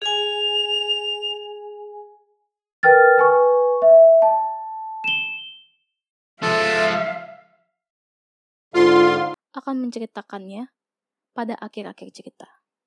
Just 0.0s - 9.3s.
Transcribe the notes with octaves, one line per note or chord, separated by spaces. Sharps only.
G#4 G#5 F7
A#4 B4 G5 F6 A6
B4 G#5 C#6
E5
A5
E7 G7
F3 G#3 A4 E5 F5
G#2 D3 F4 F5 C6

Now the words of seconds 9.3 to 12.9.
akan menceritakannya pada akhir-akhir cerita